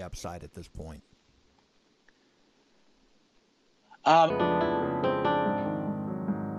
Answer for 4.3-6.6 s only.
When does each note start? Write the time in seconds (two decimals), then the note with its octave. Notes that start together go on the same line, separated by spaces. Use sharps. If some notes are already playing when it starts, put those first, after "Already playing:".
Already playing: F2 C#3 G#3 A3 B3
4.40 F3 D4
4.61 F2 E4
4.82 C#3
5.03 G#3 C4
5.24 F3 D4
5.46 G#2
5.66 D#3
5.87 G#2
6.08 F#3
6.28 G#2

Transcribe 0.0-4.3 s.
upside at this point? Um,